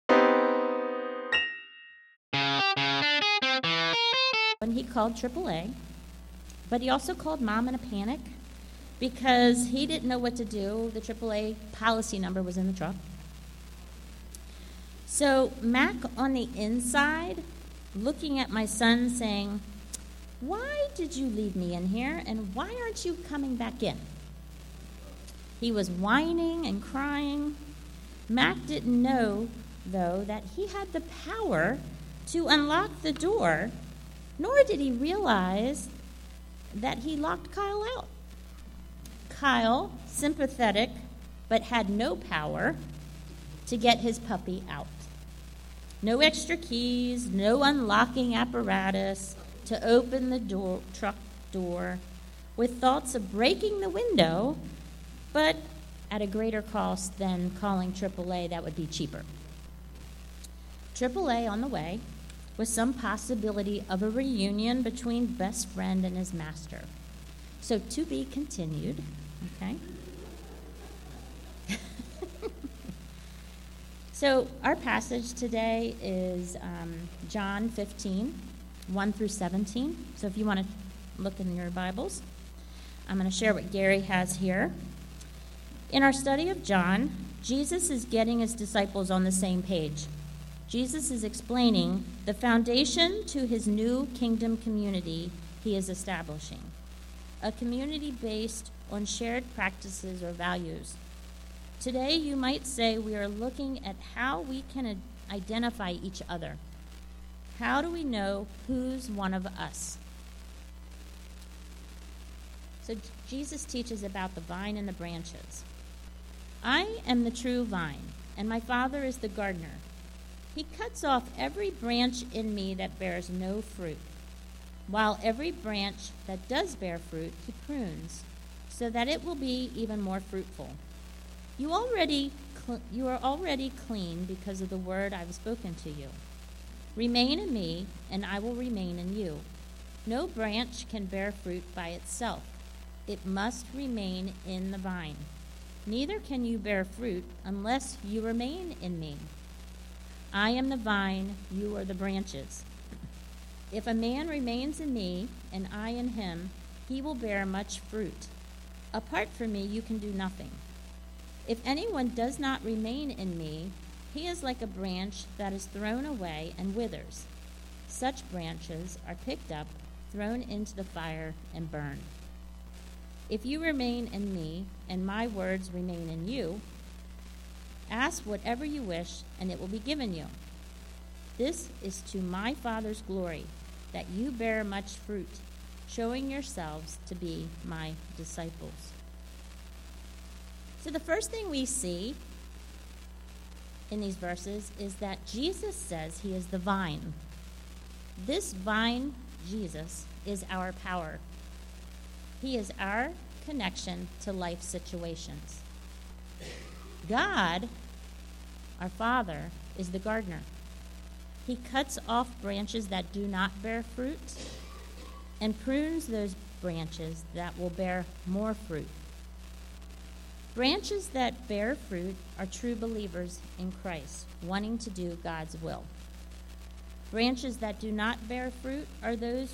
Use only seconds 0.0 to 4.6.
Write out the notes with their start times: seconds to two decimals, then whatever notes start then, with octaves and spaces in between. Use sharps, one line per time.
0.09 B3 C4 D#4 G4
1.32 A#6 E7 F7
2.34 C#3
2.59 G4
2.77 C#3
3.02 D4
3.22 G#4
3.42 C4
3.64 E3
3.93 A#4
4.14 C5
4.33 A4